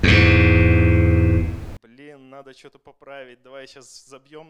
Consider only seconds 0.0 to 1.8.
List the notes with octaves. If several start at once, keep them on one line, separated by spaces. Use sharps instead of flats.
E2 G#2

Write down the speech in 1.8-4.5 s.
блин, надо что-то поправить, давай сейчас забьем